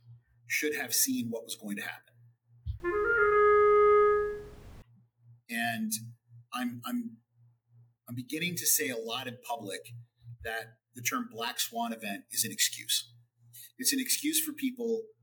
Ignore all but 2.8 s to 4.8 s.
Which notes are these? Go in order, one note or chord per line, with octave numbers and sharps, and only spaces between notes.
F4
G#4
A#4
G#4
G#4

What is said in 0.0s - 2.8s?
should have seen what was going to happen.